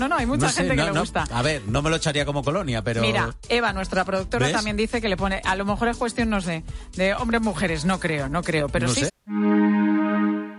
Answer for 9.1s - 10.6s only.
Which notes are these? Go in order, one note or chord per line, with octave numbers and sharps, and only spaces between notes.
G#3 D#4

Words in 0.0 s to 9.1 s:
No, no, hay mucha No sé, gente no, que le gusta. A ver, no me lo echaría como colonia, pero... Mira, Eva, nuestra productora, ¿Ves? también dice que le pone, a lo mejor es cuestión, no sé, de hombres, mujeres, no creo, no creo. Pero sí, sé.